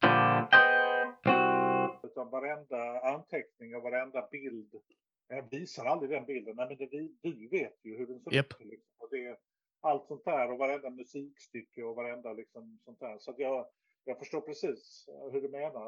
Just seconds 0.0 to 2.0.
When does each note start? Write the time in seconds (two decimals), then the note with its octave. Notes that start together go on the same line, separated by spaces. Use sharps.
0.03 A#2 D3 F3 G3
0.53 B3 G#4 A4 C5 D#5 G5
1.26 C2 C4 F#4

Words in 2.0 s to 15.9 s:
Utan varenda anteckning och varenda bild. Jag visar aldrig den bilden. Nej, men det, du vet ju hur den ser yep. ut. Liksom. Och det, allt sånt där och varenda musikstycke och varenda liksom sånt där. Så jag, jag förstår precis hur du menar.